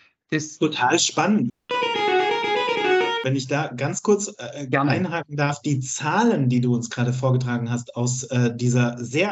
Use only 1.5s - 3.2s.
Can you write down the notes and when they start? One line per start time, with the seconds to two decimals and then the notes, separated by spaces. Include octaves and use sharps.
1.71 B4
1.83 A#4
1.96 G#4
2.08 F#4
2.19 G#4
2.31 A#4
2.44 G#4
2.56 B4
2.69 A#4
2.77 G#4
2.85 F#4
3.01 A#4